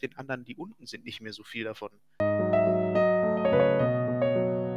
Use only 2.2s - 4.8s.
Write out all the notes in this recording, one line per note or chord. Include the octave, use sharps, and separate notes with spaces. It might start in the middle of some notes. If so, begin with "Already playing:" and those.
Already playing: G#2 D#5
F#3
E5
F#3
F#3 D#5
A3
D#5
C#5
C#3 B4
C#5
B2 D#5
B2
C#5
F#3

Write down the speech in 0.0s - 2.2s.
den anderen, die unten sind, nicht mehr so viel davon.